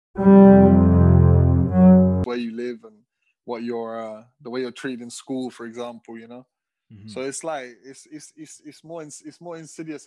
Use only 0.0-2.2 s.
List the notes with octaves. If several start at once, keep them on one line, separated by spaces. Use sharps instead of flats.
F2 C3 G3
F#2 C#3 F#3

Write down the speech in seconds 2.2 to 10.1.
where you live and what you're uh, the way you're treated in school for example you know mm-hmm. so it's like it's it's it's, it's more it's more insidious